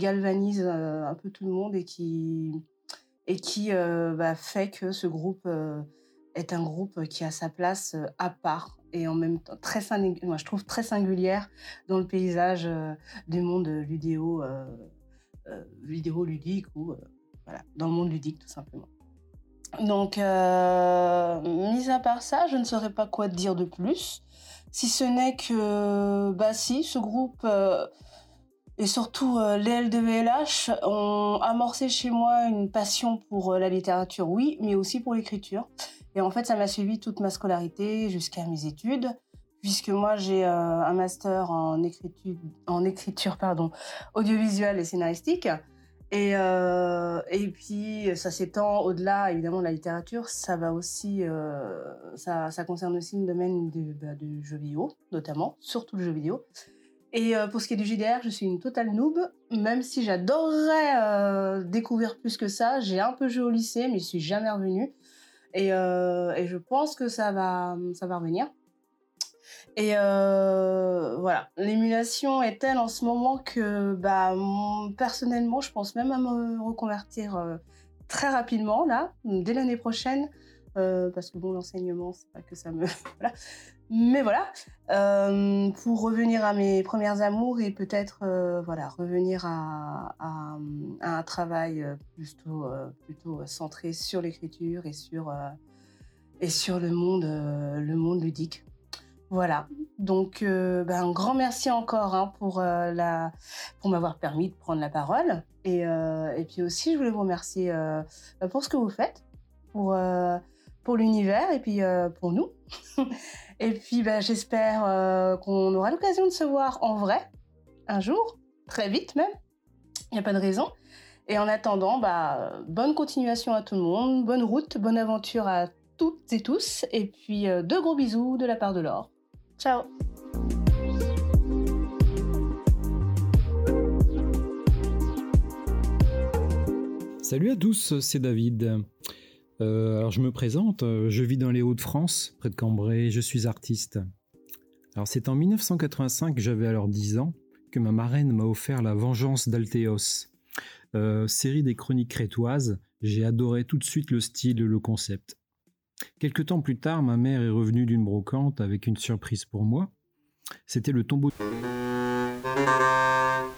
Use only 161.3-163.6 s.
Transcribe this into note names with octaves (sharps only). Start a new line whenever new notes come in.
G#2
A#2
B2
C3
C#3
C3
C3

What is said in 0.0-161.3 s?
galvanise euh, un peu tout le monde et qui et qui euh, bah, fait que ce groupe est un groupe qui a sa place à part et en même temps très moi je trouve très singulière dans le paysage du monde ludéo vidéo ludique ou dans le monde ludique tout simplement. Donc, euh, mis à part ça, je ne saurais pas quoi dire de plus, si ce n'est que, bah si, ce groupe euh, et surtout euh, les LDVLH ont amorcé chez moi une passion pour euh, la littérature, oui, mais aussi pour l'écriture. Et en fait, ça m'a suivi toute ma scolarité jusqu'à mes études, puisque moi j'ai euh, un master en écriture, en écriture pardon, audiovisuelle et scénaristique. Et, euh, et puis, ça s'étend au-delà, évidemment, de la littérature. Ça va aussi, euh, ça, ça concerne aussi le domaine du, bah, jeu vidéo, notamment, surtout le jeu vidéo. Et euh, pour ce qui est du JDR, je suis une totale noob, même si j'adorerais découvrir plus que ça. J'ai un peu joué au lycée, mais je suis jamais revenue. Et, et je pense que ça va, ça va revenir. Et euh, voilà, l'émulation est telle en ce moment que bah, personnellement, je pense même à me reconvertir euh, très rapidement, là, dès l'année prochaine. euh, parce que bon, l'enseignement, c'est pas que ça me. voilà. Mais voilà, pour revenir à mes premières amours et peut-être voilà, revenir à, à, un travail plutôt, plutôt centré sur l'écriture et sur, et sur le monde, le monde ludique. Voilà. Donc, euh, ben, un grand merci encore hein, pour, euh, pour m'avoir permis de prendre la parole. Et, euh, puis aussi, je voulais vous remercier euh, pour ce que vous faites, pour, l'univers et puis pour nous. et puis, ben, j'espère qu'on aura l'occasion de se voir en vrai un jour, très vite même. Il n'y a pas de raison. Et en attendant, bah, bonne continuation à tout le monde, bonne route, bonne aventure à toutes et tous. Et puis, deux gros bisous de la part de Laure. Ciao Salut à tous, c'est David. Euh, alors je me présente, euh, je vis dans les Hauts-de-France, près de Cambrai, je suis artiste. Alors c'est en 1985, j'avais alors 10 ans, que ma marraine m'a offert La Vengeance d'Altéos. Euh, série des chroniques crétoises, j'ai adoré tout de suite le style le concept. Quelque temps plus tard, ma mère est revenue d'une brocante avec une surprise pour moi. C'était Le tombeau